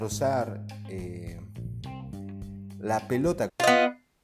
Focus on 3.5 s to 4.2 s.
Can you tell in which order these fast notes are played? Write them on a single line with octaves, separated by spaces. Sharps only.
F4 D#5 B3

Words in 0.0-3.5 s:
rozar eh, la pelota